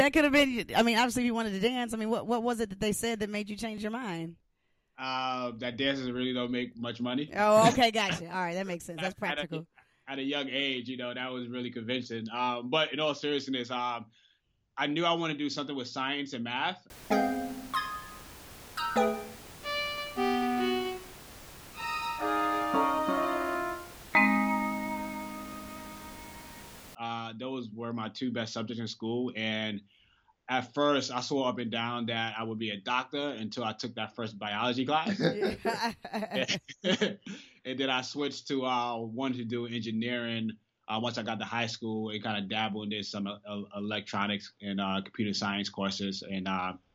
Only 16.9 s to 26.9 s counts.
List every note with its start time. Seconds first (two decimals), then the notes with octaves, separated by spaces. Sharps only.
17.10 G#3 B3 C4 G#4 F5 G6
17.74 C6 D#6 G#6 A6
18.77 A#5 D#6 E6 F#6 G6
18.96 A3 G#4 B4 G5
19.65 D5
20.17 B3 G4
20.58 F#4
21.77 A#5 D#6 E6
22.20 D#4 G#4 D5 F5
22.73 C#4 A4 D#5 A#5
23.08 C#4 E4 F4
24.15 G#3 C4 D#4